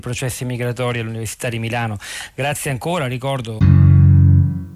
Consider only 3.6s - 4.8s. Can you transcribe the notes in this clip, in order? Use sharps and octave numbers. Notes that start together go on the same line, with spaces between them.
F#2 C#3 E3